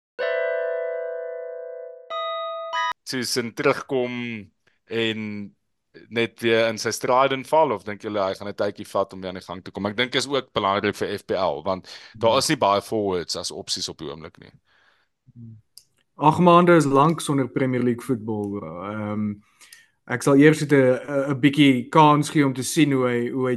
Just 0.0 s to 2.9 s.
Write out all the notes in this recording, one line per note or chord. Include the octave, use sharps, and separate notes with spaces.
B4 C5 D5 E5
E5 D#6
B5 D#6 G#6 A#6 B6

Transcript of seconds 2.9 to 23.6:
soos in terugkom en net weer in sy stride inval of dink julle hy gaan 'n tydjie vat om weer aan die gang te kom? Ek dink is ook belangrik vir FPL want daar is nie baie forwards as opsies op die oomblik nie. Ag maande is lank sonder Premier League voetbal. Ehm um, ek sal eers net 'n bietjie kans gee om te sien hoe hy hoe hy